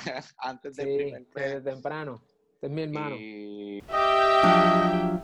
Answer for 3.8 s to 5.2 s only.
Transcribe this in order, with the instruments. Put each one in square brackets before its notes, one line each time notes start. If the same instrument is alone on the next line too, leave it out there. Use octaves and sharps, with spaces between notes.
[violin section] G4 G5 [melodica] D#5 [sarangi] E5
[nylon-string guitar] F3 F#3 D4